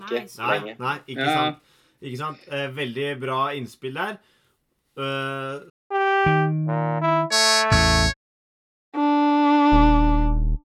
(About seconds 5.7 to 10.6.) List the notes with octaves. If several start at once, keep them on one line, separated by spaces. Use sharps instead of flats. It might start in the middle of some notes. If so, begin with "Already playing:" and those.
G4
D#3
A#2
E4
A3 C#5
A1 E2 C#5
D4
D#1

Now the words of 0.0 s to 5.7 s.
tenke Nei, Nei, nei ikke Ja. Ikke sant? Eh, veldig bra innspill der. Eh,